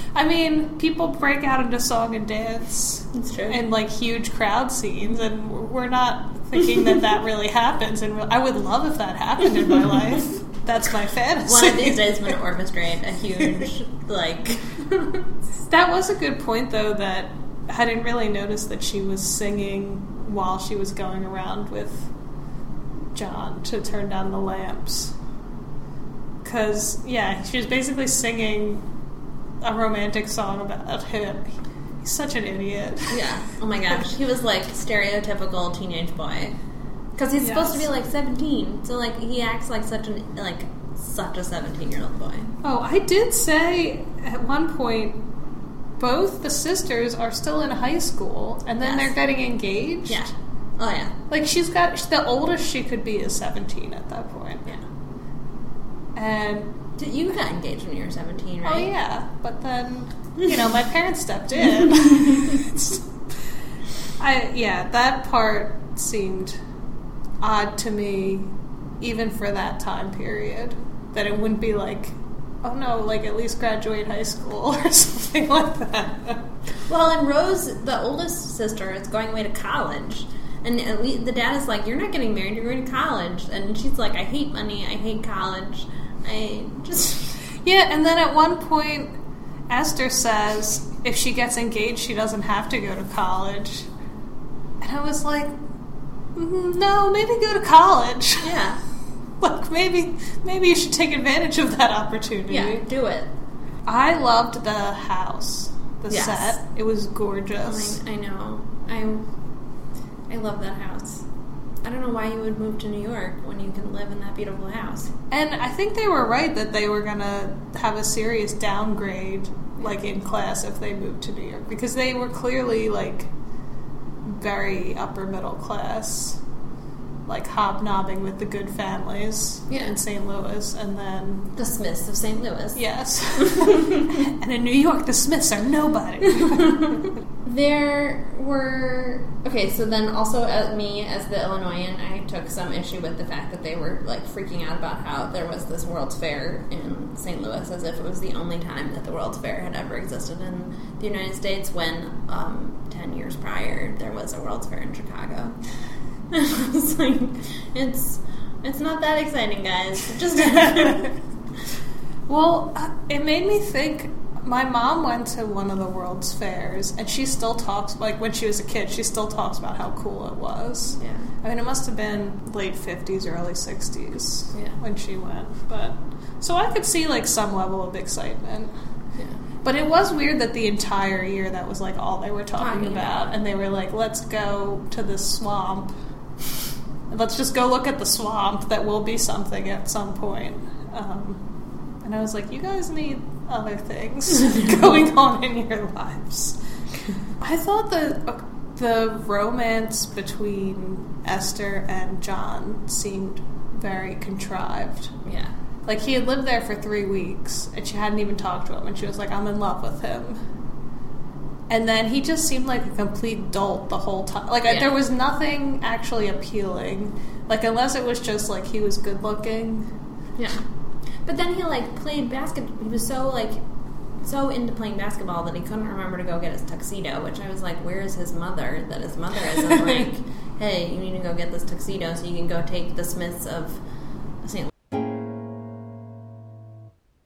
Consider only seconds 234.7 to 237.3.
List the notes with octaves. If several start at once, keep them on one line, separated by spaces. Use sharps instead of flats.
A2 A#3 C#4 G#4 C5 G5